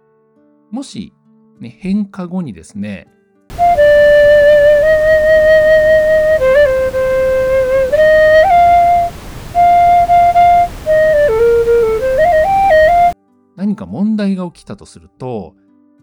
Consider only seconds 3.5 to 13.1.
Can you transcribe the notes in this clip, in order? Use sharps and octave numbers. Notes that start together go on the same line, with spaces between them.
F5
D5
D#5
C5
D5
C5
C5
D5
D#5
G5
F5
F5
F5
F5
D#5
D5
A4
A#4
A#4
A4
C5
D#5
F5
D#5
G5
D#5
F5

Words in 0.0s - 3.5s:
もし、ね、変化後にですね、